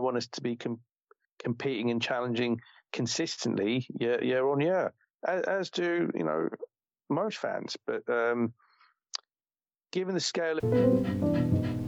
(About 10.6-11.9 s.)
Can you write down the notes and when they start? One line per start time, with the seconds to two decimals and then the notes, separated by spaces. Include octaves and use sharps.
10.63 A#2 A4
10.72 B3 B4
10.78 G3 C4 C5
10.92 G3
11.07 G2
11.22 E2 D4 D5
11.36 B2
11.52 G#2